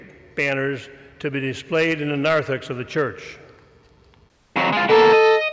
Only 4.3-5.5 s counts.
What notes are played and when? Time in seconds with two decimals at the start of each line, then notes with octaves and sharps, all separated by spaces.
4.56 F2 F#3
4.73 G#3 F4
4.89 B2 A#3 A4
5.13 D#5